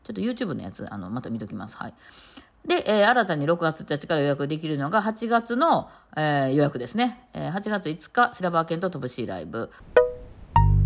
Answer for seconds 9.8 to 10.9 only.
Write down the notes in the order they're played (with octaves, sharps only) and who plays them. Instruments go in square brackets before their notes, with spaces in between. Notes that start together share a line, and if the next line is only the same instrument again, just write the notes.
[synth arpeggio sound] B4 D#5
[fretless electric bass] G1 [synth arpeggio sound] A#5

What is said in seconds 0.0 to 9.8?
ちょっと YouTube のやつ、あの、また見ときます。はい。で、えー、新たに6月1日から予約できるのが8月の、えー、予約ですね。えー、8月5日、シラバー犬と飛ぶシーライブ。